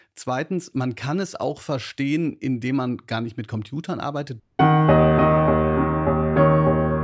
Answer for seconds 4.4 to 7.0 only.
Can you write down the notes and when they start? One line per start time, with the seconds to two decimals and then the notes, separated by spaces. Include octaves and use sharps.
4.59 D#3 F#5
4.88 D#2 D#5
5.18 D#3 D#5
5.48 D#2
5.77 D#3
6.07 D#2
6.36 D#3 C#5
6.66 D#2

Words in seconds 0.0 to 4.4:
Zweitens, man kann es auch verstehen, indem man gar nicht mit Computern arbeitet.